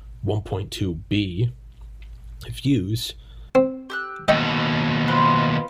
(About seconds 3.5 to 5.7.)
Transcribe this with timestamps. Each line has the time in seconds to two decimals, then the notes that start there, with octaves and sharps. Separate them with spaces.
3.55 C4
3.90 G4 E6 F#6
4.28 D#2 B2 D#5 G5 C#6 E6
5.08 F4 B4 C5